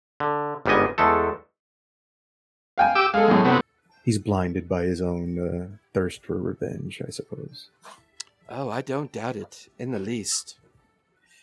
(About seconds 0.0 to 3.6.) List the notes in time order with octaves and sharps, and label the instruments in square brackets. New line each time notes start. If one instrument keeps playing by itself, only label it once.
[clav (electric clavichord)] D3
G1 G#2 G3 B3 D#5 G#5
E2 G#3 A3 A4
[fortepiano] F5 G5 G#5
[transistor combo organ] G4 D6 E6
[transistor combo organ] G#3 [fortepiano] A4 F5
[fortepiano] F#2 A2
[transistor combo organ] C3 F#3 B3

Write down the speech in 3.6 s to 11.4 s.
he's blinded by his own uh, thirst for revenge, I suppose. Oh, I don't doubt it in the least.